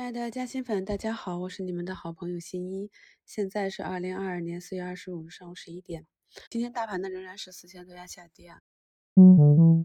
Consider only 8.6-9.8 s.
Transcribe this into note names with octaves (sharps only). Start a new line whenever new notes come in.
F#3
D3
E3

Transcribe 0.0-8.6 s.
亲爱的嘉兴粉，大家好，我是你们的好朋友新一。现在是二零二二年四月二十五日上午十一点。今天大盘呢仍然是四千多家下跌啊。